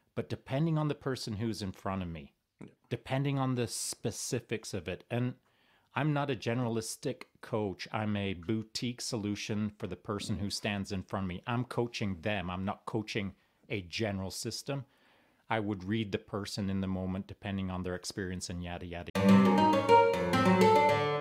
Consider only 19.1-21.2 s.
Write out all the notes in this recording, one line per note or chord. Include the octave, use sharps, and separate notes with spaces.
G2
C3
F#2
D#4
C#4
A#4
F2
C4
F#3
A4
D4
D3